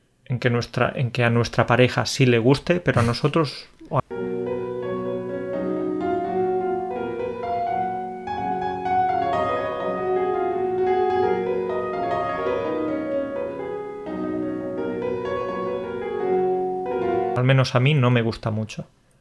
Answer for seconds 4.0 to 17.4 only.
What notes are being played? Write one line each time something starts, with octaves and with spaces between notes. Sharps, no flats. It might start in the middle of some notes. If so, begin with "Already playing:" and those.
B2 F#3 A#4
B4
B2 F#3 C#5
B4
C#4
C#3 F#3 D#4
D#4
F4
A#2 F#3 F#4
F4
B4
A#2 F3 A#4
B4
F5
A#2 F#3 F#5
G#5
C#3 F#3 F#5
G#5
F#5
C#3 F3 F5
C#5
D#5
B4
C#5
C#3 F#3 D#5
F#4
G#4
F4
A#2 F3 F#4
F#4
G#4
G#4
A#2 F#3 A#4
B4
D#5
C#3 F3 F5
C#5
D#5
C#5
A#4
B4
A#2 F3 D#4
C#4
C#4
C#3 F3 B4
G#4
B2 F#3 D#4
D#4
C#4
D#4
B2 F#3 A#4
B4
C#5
B4
A#2 F#3 C#5
B4
A#4
G#4
C#3 F#3 F#4
B4
A#2 F#3 A#4
F4
F#4